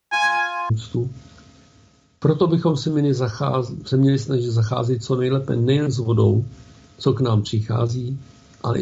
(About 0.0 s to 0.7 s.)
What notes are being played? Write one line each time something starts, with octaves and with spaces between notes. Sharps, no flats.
F4 G#5